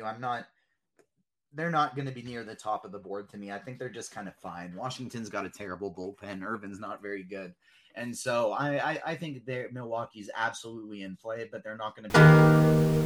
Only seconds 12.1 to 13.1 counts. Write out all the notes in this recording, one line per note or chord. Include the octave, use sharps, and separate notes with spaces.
D#3 A#3 G4 A#4 B4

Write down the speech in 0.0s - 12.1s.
I'm not they're not going to be near the top of the board to me. I think they're just kind of fine. Washington's got a terrible bullpen. Irvin's not very good, and so I I, I think Milwaukee's absolutely in play, but they're not going to